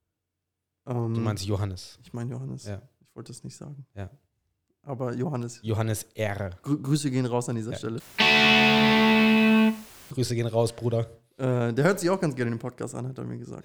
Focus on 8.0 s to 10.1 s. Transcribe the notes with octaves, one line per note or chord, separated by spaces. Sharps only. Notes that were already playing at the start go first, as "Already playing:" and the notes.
A3 F#4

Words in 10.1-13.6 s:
Grüße gehen raus, Bruder. Äh, der hört sich auch ganz gerne den Podcast an, hat er mir gesagt.